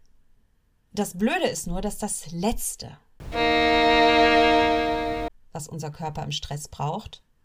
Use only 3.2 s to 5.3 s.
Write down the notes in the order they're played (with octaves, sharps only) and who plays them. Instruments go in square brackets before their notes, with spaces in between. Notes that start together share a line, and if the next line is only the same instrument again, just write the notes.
[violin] A#3 D#4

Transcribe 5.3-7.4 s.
was unser Körper im Stress braucht,